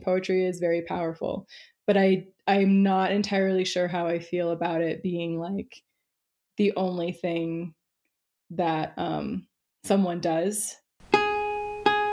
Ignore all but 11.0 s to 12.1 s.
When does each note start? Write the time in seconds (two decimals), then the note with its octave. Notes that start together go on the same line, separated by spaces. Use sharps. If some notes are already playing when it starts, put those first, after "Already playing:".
11.14 G#4
11.86 G#4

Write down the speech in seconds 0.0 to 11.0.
poetry is very powerful, but I I'm not entirely sure how I feel about it being like the only thing that um, someone does